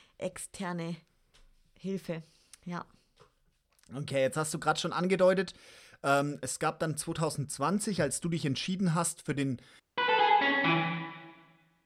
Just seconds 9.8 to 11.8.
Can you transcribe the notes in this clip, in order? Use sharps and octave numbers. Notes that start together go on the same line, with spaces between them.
B4
A4
G#4
C#4
E3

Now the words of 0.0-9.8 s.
externe Hilfe. Ja. Okay, jetzt hast du gerade schon angedeutet, ähm, es gab dann 2020, als du dich entschieden hast für den